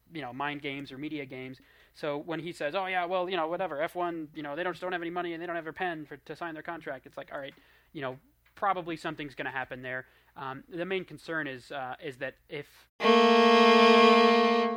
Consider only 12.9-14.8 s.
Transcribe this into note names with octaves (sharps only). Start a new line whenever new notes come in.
A3 A#3